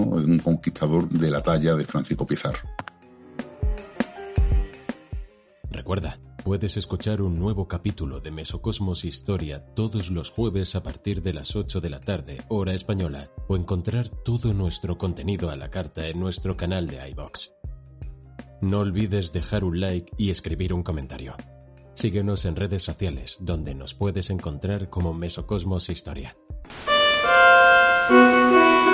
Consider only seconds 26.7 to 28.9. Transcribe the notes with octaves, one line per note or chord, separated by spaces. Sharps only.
D5
C5 F5
B3 F#4
E4 F#4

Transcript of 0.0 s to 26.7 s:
Un conquistador de la talla de Francisco Pizarro. Recuerda, puedes escuchar un nuevo capítulo de Mesocosmos Historia todos los jueves a partir de las 8 de la tarde, hora española, o encontrar todo nuestro contenido a la carta en nuestro canal de iBox. No olvides dejar un like y escribir un comentario. Síguenos en redes sociales, donde nos puedes encontrar como Mesocosmos Historia.